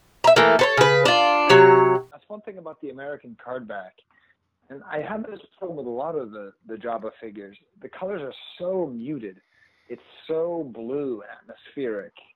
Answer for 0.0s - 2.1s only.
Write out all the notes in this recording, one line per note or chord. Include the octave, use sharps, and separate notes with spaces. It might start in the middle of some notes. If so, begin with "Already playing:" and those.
E5 A#5
E3 A3 A#3
A4 B4 C#5
C#3 B4
D4 F4
C3 F#3 C#5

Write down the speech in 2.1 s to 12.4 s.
That's one thing about the American card back. And I have this problem with a lot of the, the Jabba figures. The colors are so muted. It's so blue and atmospheric.